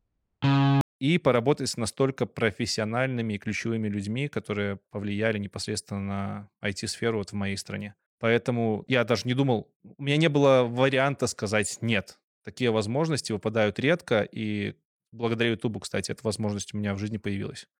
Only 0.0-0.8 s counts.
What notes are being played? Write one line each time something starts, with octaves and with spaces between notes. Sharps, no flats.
C#3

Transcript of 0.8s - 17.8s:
и поработать с настолько профессиональными и ключевыми людьми, которые повлияли непосредственно на IT-сферу вот в моей стране. Поэтому я даже не думал, у меня не было варианта сказать «нет». Такие возможности выпадают редко, и благодаря Ютубу, кстати, эта возможность у меня в жизни появилась.